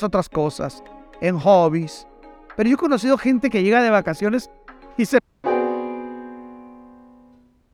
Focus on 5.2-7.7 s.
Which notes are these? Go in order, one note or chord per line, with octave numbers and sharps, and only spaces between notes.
B3 C4 F#4 G#4 D5 G5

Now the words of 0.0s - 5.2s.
otras cosas, en hobbies. Pero yo he conocido gente que llega de vacaciones y se